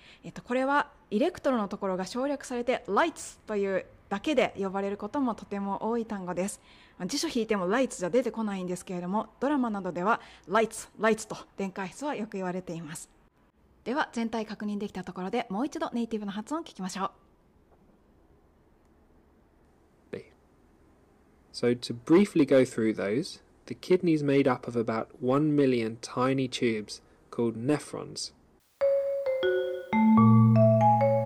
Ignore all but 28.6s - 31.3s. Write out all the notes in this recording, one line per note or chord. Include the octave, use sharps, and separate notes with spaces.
C#5
C5
F#4
A3
A#2
E5
G#5
C#5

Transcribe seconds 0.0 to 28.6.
えっと、これは、 electro のところが省略されて、 lytes というだけで呼ばれることもとても多い単語です。辞書引いても lights じゃ出てこないんですけれども、ドラマなどでは lights、lights と電解質はよく言われています。では全体確認できたところでもう一度ネイティブの発音を聞きましょう。So to briefly go through those, the kidney is made up of about 1 million tiny tubes called nephrons,